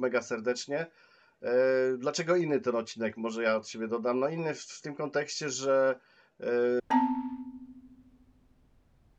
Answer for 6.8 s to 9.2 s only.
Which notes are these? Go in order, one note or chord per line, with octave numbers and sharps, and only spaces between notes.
B3 C4 A5 A#5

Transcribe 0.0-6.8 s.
mega serdecznie. E, dlaczego inny ten odcinek? Może ja od siebie dodam. No inny w tym kontekście, że e,